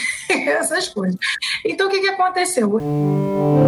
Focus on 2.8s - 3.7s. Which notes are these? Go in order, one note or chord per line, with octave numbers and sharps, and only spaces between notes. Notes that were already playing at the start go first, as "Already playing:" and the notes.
Already playing: D3
G3
D3
A2 C4